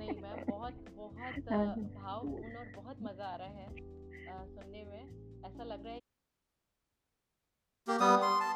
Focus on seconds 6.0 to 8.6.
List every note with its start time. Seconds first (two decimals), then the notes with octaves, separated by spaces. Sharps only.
7.87 A#3 G4
8.00 G3 B3 D#6
8.22 C6
8.40 A5